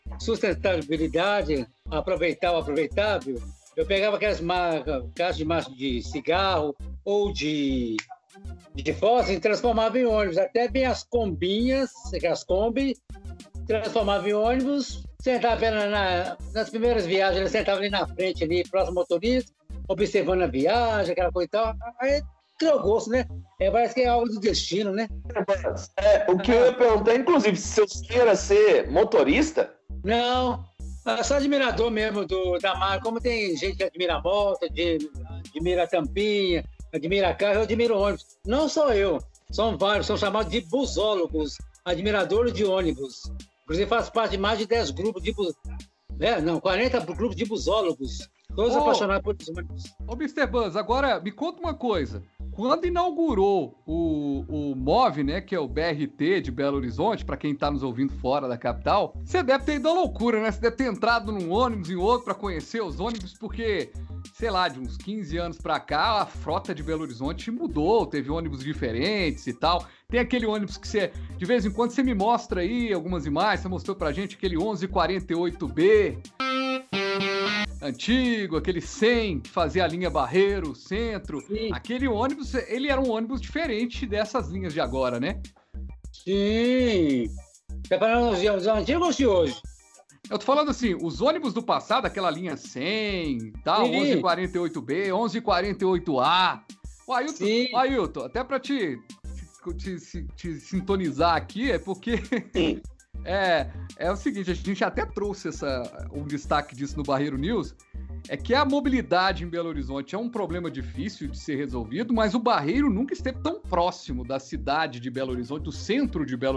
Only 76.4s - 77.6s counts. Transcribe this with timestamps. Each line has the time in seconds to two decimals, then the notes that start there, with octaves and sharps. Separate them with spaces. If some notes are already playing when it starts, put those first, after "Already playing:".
Already playing: C4
76.94 G3
77.20 G3
77.46 G#3